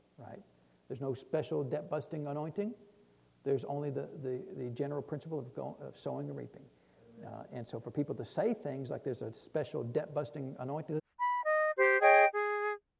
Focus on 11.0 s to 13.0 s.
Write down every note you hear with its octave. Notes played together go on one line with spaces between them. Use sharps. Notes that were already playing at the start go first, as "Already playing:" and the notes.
B5
D#5
G4 C5
G#4 C#5 D#5 G5
G#4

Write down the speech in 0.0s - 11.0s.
right? There's no special debt busting anointing. There's only the, the, the general principle of, go, of sowing and reaping. Uh, and so for people to say things like there's a special debt busting anointing,